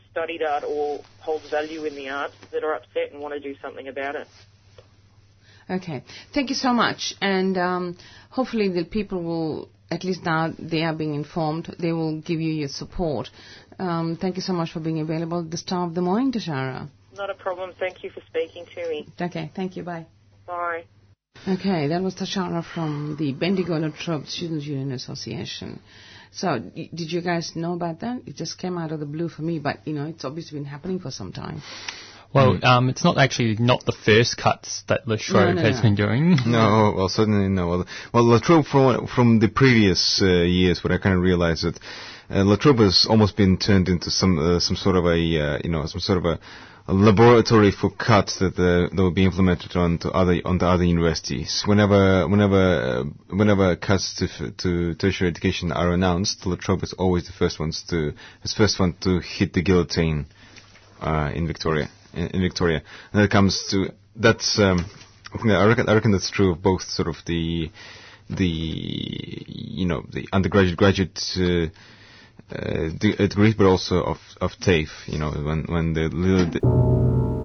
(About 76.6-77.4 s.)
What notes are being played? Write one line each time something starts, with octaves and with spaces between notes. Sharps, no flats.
F1 B1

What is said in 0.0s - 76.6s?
studied art or hold value in the arts that are upset and want to do something about it. Okay, thank you so much, and um, hopefully the people will at least now they are being informed. They will give you your support. Um, thank you so much for being available at the start of the morning, Tashara. Not a problem. Thank you for speaking to me. Okay, thank you. Bye. Bye. Okay, that was Tashara from the Bendigo La Trobe Students Union Association. So, did you guys know about that? It just came out of the blue for me, but you know, it's obviously been happening for some time. Well, um, it's not actually not the first cuts that Latrobe no, has no. been doing. No, well, certainly no. Well, well Latrobe from from the previous uh, years, what I kind of realized that uh, Latrobe has almost been turned into some uh, some sort of a uh, you know some sort of a, a laboratory for cuts that uh, that will be implemented onto other onto other universities. Whenever whenever uh, whenever cuts to f- to tertiary education are announced, Latrobe is always the first ones to is first one to hit the guillotine uh, in Victoria. In, in Victoria, and it comes to that's. Um, I reckon, I reckon that's true of both sort of the the you know the undergraduate graduate uh, uh, de- uh, but also of of TAFE. You know when when the Lily-